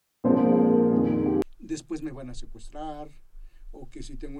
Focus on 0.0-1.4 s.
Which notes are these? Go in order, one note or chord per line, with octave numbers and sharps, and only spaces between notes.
A#1 A#2 F3 G#3 C4 C5
A#4
F2 D#3 G#3 C4 G#4
G4